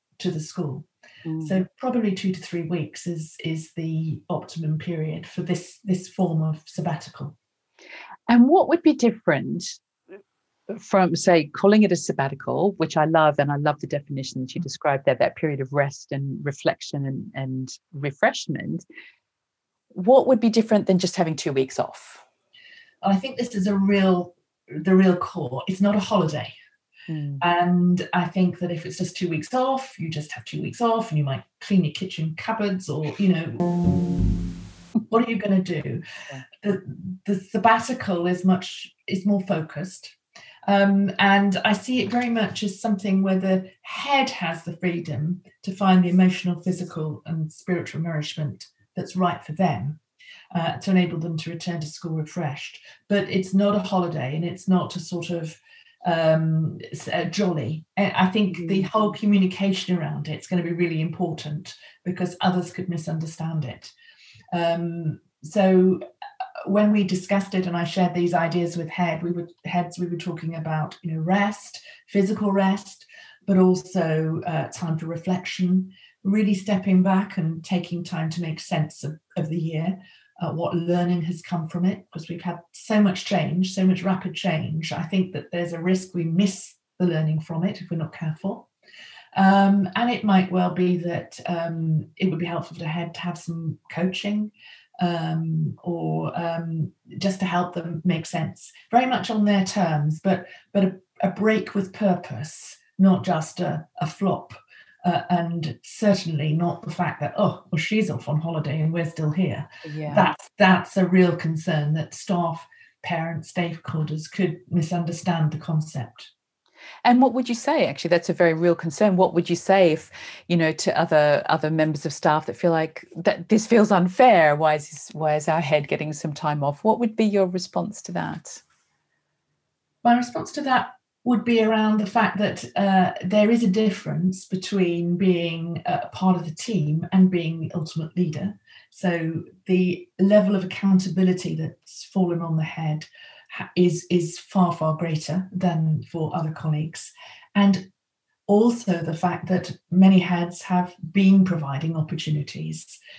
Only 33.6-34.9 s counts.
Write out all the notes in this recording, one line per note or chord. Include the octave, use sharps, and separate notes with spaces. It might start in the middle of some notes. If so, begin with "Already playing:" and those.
Already playing: F3
F#2 C#3
G#1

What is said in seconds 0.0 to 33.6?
to the school mm. so probably two to three weeks is is the optimum period for this this form of sabbatical. And what would be different from say calling it a sabbatical which i love and i love the definition that you described there that period of rest and reflection and, and refreshment what would be different than just having two weeks off? I think this is a real the real core. It's not a holiday mm. and i think that if it's just two weeks off you just have two weeks off and you might clean your kitchen cupboards or you know